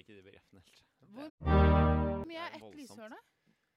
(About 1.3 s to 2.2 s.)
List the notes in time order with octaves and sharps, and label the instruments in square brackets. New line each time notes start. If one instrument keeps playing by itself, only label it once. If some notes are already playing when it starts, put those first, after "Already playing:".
[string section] D#2 D#3 G3 G4